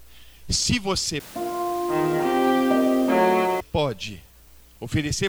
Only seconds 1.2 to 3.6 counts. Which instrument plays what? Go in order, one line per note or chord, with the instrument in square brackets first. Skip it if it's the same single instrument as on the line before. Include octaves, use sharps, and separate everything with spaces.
[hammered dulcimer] F4
[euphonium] E2 [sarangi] D#3
[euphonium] C4 [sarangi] G4
[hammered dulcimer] D#5
[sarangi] F#3 [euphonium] A3 [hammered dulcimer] C#6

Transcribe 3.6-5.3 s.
pode oferecer